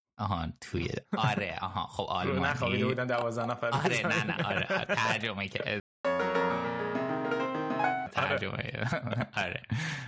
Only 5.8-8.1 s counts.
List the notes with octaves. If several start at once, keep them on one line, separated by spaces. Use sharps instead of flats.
F2 C#5
F#3 A#4
F2 A#4
A#2
A#2
G#3
C3
D#3
A#3
A#4
C4 C5
D#3
C3
G#5
F#5